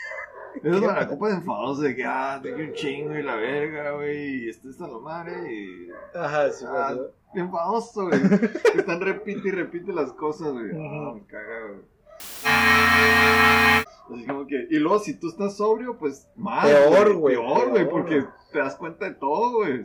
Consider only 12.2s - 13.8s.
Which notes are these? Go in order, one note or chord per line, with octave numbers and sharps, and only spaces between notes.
F2 D3 A#3 A4 G#5 A#6